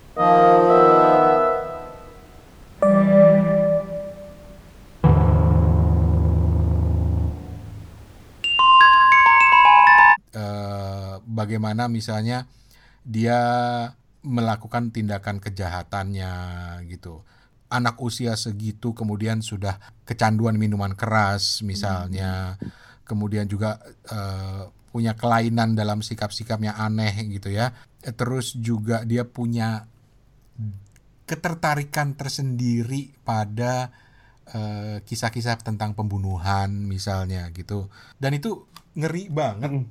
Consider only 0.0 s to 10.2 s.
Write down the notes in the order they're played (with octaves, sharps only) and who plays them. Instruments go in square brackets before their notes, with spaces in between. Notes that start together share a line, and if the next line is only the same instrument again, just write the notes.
[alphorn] D#3 [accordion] F3 [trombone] A#3 [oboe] D#5
[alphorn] D#3 [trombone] B3 [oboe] E5
[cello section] E3 G3 [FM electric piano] D5
[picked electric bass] D#2 G#2 D3 E3
[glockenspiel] F7
C6
G#6
G#6
C#7
A#5
E7
B5
G#5
A6
A#5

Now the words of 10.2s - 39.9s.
E, bagaimana misalnya dia melakukan tindakan kejahatannya gitu. Anak usia segitu kemudian sudah kecanduan minuman keras misalnya. Kemudian juga e, punya kelainan dalam sikap-sikapnya aneh gitu ya. Terus juga dia punya ketertarikan tersendiri pada eh, kisah-kisah tentang pembunuhan misalnya gitu dan itu ngeri banget mm.